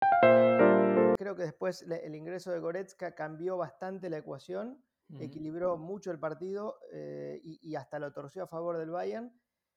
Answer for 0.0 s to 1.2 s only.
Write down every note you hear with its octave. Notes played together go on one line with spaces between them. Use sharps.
G5
F5
A#2 C5 E5
G3 D4 F4 A#4 D5
A#2 A4 C5